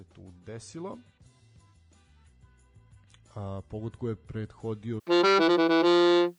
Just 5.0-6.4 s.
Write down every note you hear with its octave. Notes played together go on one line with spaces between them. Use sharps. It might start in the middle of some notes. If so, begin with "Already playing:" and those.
F3
G3
E3
F3
E3
E3
F3